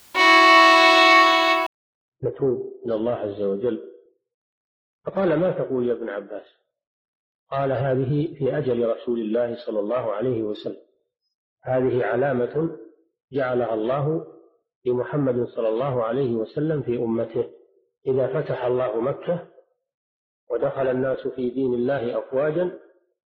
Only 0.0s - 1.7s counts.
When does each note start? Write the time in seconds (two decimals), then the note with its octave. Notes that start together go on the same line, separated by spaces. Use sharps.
0.16 E4 F#4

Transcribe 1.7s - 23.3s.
نتوب إلى الله عز وجل. فقال ما تقول يا ابن عباس؟ قال هذه في أجل رسول الله صلى الله عليه وسلم. هذه علامة جعلها الله لمحمد صلى الله عليه وسلم في أمته. إذا فتح الله مكة ودخل الناس في دين الله أفواجا